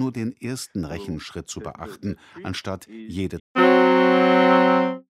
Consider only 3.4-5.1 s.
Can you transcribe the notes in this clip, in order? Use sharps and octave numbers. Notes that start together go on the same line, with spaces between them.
F#3 C4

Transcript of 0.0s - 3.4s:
nur den ersten Rechenschritt zu beachten, anstatt jede